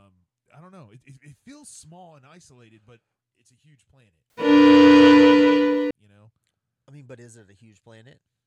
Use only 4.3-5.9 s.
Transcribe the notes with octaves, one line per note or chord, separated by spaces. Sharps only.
D4 A#4 B4